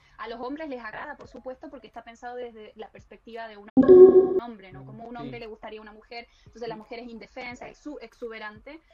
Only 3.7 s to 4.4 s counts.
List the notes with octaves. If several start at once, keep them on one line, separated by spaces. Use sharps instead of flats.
C4
C#5
F#4